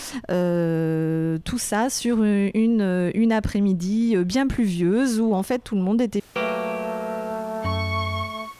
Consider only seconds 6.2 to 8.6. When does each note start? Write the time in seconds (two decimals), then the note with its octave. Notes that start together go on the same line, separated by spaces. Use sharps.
6.36 F#3 A3 A#3 G4 B4
7.65 F#2 C#6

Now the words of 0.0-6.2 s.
Euh, tout ça sur une, après-midi bien pluvieuse où en fait tout le monde était